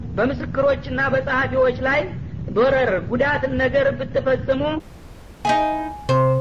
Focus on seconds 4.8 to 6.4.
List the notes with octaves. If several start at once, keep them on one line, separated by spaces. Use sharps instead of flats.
D#4 E4 G#4 G#5
C3 C5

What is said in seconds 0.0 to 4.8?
በምስክሮችና በጸሐፊዎች ላይ ዶረር ጉዳትን ነገር ብትፈጽሙ